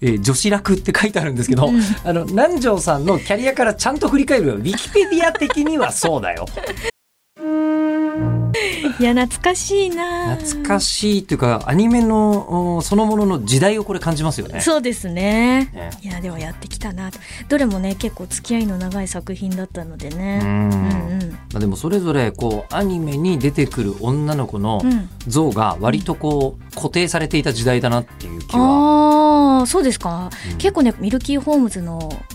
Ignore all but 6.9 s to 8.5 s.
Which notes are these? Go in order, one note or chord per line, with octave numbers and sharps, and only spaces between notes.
D#4
A#1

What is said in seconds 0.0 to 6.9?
えー女子楽」って書いてあるんですけど、うん。あの南條さんのキャリアからちゃんと振り返るウィキペディア的にはそうだよ。